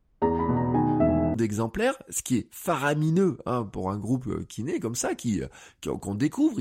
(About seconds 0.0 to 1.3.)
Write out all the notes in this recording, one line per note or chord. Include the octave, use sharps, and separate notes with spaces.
E2 A#5
B5
B2
A#5
D#3 G#5
E1 E5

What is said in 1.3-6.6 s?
d'exemplaires, ce qui est faramineux hein, pour un groupe euh, qui naît comme ça, qui euh, qu'on découvre.